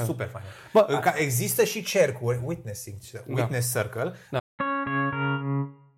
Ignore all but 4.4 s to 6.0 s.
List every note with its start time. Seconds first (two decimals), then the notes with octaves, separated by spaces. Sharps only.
4.60 C#4 C#5
4.86 C#3 C#5
5.12 C#3 A#4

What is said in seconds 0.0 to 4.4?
super faine. Bă, În ca, există și cercuri, witnessing, witness circle, Da.